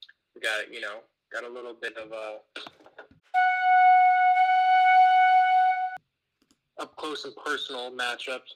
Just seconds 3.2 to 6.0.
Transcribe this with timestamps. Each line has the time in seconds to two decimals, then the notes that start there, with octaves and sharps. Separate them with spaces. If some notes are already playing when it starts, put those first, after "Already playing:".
3.34 F#5
4.35 F#5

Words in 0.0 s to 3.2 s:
we got you know got a little bit of a